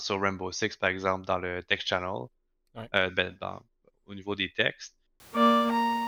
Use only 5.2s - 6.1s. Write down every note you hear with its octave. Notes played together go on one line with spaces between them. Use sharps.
A#3 D5
A#5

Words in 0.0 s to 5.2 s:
sur Rainbow Six, par exemple, dans le text channel, Ouais. euh, ben, dans- au niveau des textes.